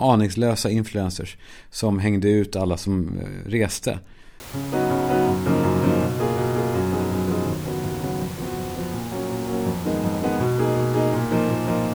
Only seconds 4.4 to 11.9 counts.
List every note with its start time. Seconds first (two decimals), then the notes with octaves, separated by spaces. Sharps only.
4.54 C#3
4.72 F#3 B3 D#4 F#4
4.90 C#3
5.09 F#3 B3 D#4 F#4
5.27 F#2
5.46 C#3 F3 A#3 D#4
5.63 F#2
5.81 C#3 F3 A#3 D#4
6.01 B2
6.19 A#3 F4 G#4
6.37 B2
6.55 A#3 F4 G#4
6.74 F#2
6.92 F3 B3 D#4 G#4
7.10 F#2
7.28 F3 B3 D#4 G#4
7.46 D#2
7.65 C#3 F#3 B3 F#4
7.84 D#2
8.01 C#3 F#3 B3 F#4
8.20 F2
8.38 F3 B3 F#4
8.57 F2
8.75 F3 B3 F#4
8.94 A#2
9.11 F#3 A#3 C#4
9.30 A#2
9.48 F#3 A#3 C#4
9.66 F2
9.85 D#3 G#3 B3
10.03 F2
10.22 D#3 G#3 B3
10.40 B2
10.58 A#3 D#4 G#4
10.76 B2
10.94 A#3 D#4 G#4
11.13 A#2
11.31 F3 A#3 D#4
11.49 A#2
11.67 F3 A#3 D#4